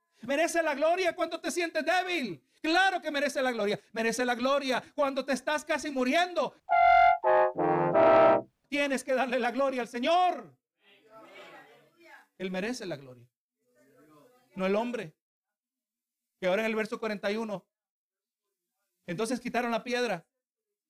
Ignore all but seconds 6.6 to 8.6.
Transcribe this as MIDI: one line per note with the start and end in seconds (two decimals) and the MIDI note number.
6.70 7.12 77
6.70 7.12 78
6.70 7.12 80
7.24 7.46 66
7.24 7.46 72
7.24 7.46 75
7.24 7.46 80
7.24 7.46 81
7.57 7.88 41
7.57 7.88 51
7.94 8.36 36
7.94 8.36 46
7.94 8.36 55
7.94 8.36 63
7.94 8.36 76